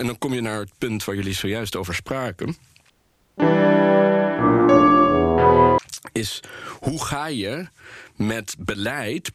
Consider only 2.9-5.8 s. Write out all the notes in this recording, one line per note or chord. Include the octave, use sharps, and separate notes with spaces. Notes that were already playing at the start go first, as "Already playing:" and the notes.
E3 G3 D4 D5
B1 A#2 D4 F4 D6
F1 C#5
E2
B2 B3 C5 B5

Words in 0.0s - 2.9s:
En dan kom je naar het punt waar jullie zojuist over spraken